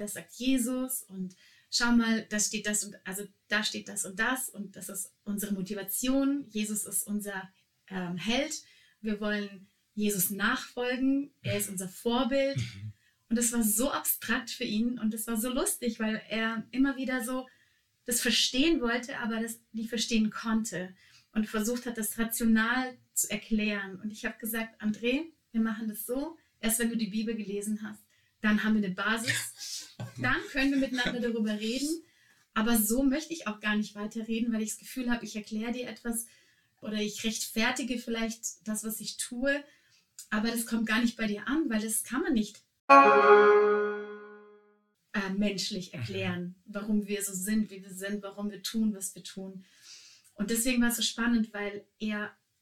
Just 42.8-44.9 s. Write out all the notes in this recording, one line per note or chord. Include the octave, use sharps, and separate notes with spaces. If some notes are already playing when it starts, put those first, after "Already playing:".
C#4
G#3
G#3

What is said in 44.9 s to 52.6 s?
äh, menschlich erklären, warum wir so sind, wie wir sind, warum wir tun, was wir tun. Und deswegen war es so spannend, weil er